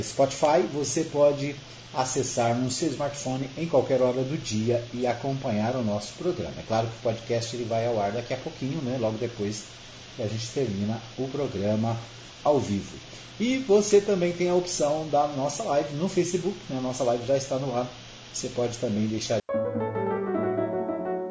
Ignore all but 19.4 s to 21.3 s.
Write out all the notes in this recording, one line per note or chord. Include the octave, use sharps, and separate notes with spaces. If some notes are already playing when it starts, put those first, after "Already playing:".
C#5
A2
B4
A2
A4
G3 A4
A4
G4
G3
F#4
E4
A2
F#4
F#3 E4
F#4
A3
E4
F#3
F#4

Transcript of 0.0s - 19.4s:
Spotify. Você pode acessar no seu smartphone em qualquer hora do dia e acompanhar o nosso programa. É claro que o podcast ele vai ao ar daqui a pouquinho, né, logo depois que a gente termina o programa ao vivo. E você também tem a opção da nossa live no Facebook, né, a nossa live já está no ar. Você pode também deixar